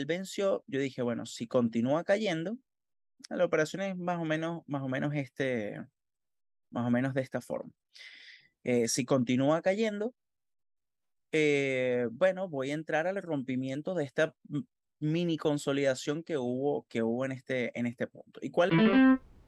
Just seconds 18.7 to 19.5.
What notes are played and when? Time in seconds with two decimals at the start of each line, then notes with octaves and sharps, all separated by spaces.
18.71 E3
18.78 A3
18.85 G3
18.93 C4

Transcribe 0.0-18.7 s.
él venció, yo dije, bueno, si continúa cayendo, la operación es más o menos, más o menos, este, más o menos de esta forma. Eh, si continúa cayendo, eh, bueno, voy a entrar al rompimiento de esta mini consolidación que hubo, que hubo en, este, en este punto. ¿Y cuál